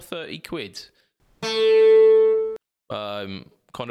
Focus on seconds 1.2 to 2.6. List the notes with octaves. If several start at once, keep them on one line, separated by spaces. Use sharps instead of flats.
A3